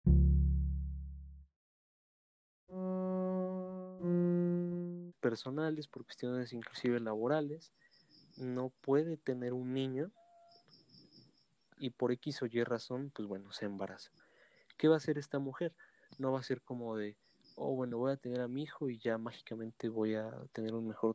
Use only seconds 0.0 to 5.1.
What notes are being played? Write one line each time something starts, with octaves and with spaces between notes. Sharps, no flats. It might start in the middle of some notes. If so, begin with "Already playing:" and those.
C#2 F3
F#3
F3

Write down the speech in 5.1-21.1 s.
personales, por cuestiones inclusive laborales, no puede tener un niño y por X o Y razón, pues bueno, se embaraza. ¿Qué va a hacer esta mujer? No va a ser como de, oh, bueno, voy a tener a mi hijo y ya mágicamente voy a tener un mejor